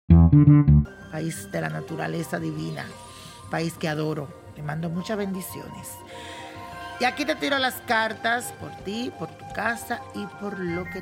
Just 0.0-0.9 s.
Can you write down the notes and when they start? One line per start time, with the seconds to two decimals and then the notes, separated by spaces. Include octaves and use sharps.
0.10 E2
0.32 D3
0.47 D3
0.68 D2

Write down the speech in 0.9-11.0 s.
país de la naturaleza divina, país que adoro. Te mando muchas bendiciones. Y aquí te tiro las cartas por ti, por tu casa y por lo que